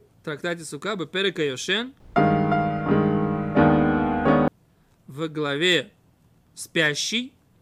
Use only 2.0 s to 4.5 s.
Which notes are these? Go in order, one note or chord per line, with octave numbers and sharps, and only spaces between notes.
G2 D#3 G#3 F5
F5
G2 D#3 G#3
D#2 D#3 G#3 B3 D4
D#3 G#3 B3 D4 C#5